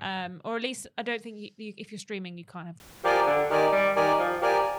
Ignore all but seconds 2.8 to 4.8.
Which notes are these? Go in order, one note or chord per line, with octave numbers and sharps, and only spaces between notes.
F3 G4 A#4 D5 G#5
D3
D#3 G4 A#4 D5 G#5
G3
D#3 G4 A#4 D5 G#5
F3
F3 G4 A#4 D5 G#5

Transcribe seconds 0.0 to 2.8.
Um, or at least I don't think you, you, if you're streaming, you can't have